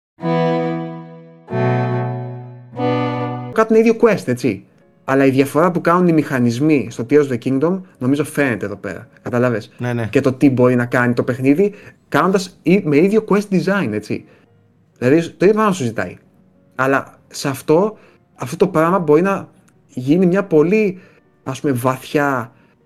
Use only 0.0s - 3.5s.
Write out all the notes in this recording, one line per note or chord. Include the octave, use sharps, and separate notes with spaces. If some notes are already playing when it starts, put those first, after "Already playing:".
E3 B3 E4
B2 F#3 A3
B2 B3 D4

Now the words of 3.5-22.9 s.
κάτω είναι ίδιο quest, έτσι. Αλλά η διαφορά που κάνουν οι μηχανισμοί στο Tears of the Kingdom νομίζω φαίνεται εδώ πέρα. Καταλαβες. Ναι, ναι. Και το τι μπορεί να κάνει το παιχνίδι κάνοντας με ίδιο quest design, έτσι. Δηλαδή το ίδιο πράγμα σου ζητάει. Αλλά σε αυτό, αυτό το πράγμα μπορεί να γίνει μια πολύ ας πούμε βαθιά